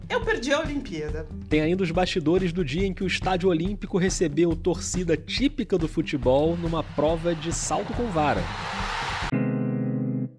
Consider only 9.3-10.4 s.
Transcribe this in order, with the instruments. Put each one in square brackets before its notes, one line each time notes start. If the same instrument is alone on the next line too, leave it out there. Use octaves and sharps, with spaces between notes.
[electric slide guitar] C3 D#3 G#3 B3 C4